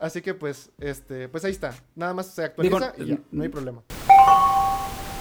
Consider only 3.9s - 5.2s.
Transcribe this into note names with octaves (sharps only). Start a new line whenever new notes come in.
G5
C6
C#6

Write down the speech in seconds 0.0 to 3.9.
Así que pues, este, pues ahí está. Nada más se actualiza y ya, no hay problema.